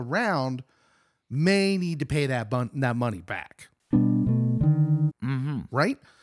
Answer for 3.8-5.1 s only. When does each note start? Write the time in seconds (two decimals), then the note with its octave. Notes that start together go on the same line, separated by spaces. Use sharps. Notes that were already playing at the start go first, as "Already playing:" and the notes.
3.93 B2 G3 B3 D4
4.26 B2 A3
4.61 D3 D#3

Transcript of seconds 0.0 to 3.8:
around may need to pay that bun- that money back.